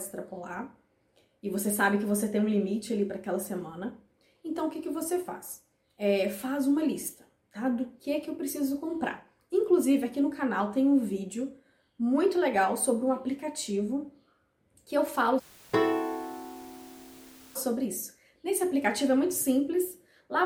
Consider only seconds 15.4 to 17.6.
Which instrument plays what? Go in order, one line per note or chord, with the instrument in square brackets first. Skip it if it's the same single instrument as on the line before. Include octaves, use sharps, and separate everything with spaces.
[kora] C4 E4 F#4 A4